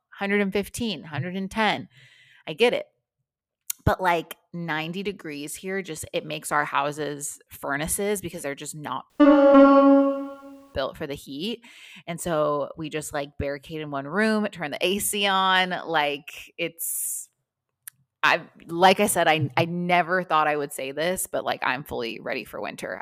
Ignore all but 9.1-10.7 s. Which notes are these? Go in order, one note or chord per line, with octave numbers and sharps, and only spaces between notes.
D4
C#4
C#4